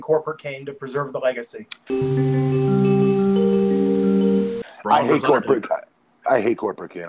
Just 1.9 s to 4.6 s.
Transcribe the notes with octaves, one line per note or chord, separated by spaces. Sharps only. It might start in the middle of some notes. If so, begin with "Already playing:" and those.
Already playing: C4 G4
C#3
C4
C4
G4
G3
G4
G4
G3
A#4
G4
C#4
A#4
G3
A#4
A#3